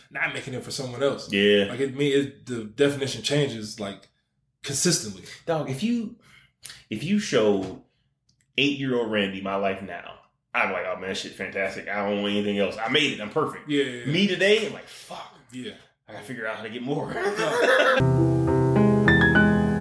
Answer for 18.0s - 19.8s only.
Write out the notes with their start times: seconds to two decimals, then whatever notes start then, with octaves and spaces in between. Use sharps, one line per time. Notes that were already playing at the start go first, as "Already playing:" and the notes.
Already playing: E2 C3
18.17 E3
18.47 C3
18.76 G#3
19.05 E2 A6
19.21 G#6
19.35 G#3 F#6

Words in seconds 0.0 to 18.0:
not making it for someone else. Yeah. Like it, me, it the definition changes like consistently. Dog, if you if you show eight year old Randy my life now, I'm like, oh man, shit, fantastic. I don't want anything else. I made it. I'm perfect. Yeah, yeah, yeah. Me today, I'm like, fuck. yeah. I gotta figure out how to get more.